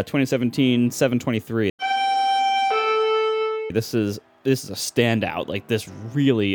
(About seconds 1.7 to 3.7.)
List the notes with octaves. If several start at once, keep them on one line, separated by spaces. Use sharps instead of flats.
G5
A4